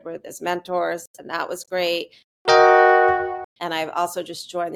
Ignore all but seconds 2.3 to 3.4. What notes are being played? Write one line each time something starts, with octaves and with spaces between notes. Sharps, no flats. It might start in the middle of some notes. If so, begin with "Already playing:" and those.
F#4 A#4 D#5 G5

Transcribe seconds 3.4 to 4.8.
And I've also just joined